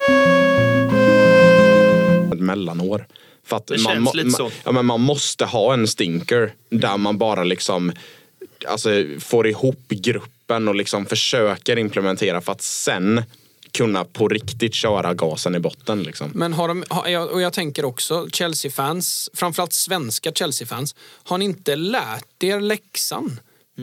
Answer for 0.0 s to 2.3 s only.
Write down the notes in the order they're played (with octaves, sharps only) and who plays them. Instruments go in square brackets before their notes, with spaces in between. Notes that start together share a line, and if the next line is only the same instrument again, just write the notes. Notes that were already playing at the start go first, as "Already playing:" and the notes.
Already playing: [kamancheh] C#5
[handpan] C4
F3
G#3
A#2
C4
[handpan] G#3 [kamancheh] C5
[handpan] D#4
F3
F3
G#3
D#4
F3
F3